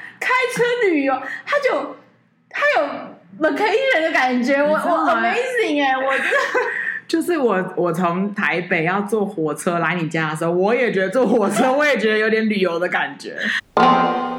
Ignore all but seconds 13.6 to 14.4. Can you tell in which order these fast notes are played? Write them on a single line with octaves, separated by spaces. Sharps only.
F3 B3 C4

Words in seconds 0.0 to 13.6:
开车旅游，他就他有 vacation 的感觉。我”我我 amazing 哎、欸，我真的。就是我，我从台北要坐火车来你家的时候，我也觉得坐火车，我也觉得有点旅游的感觉。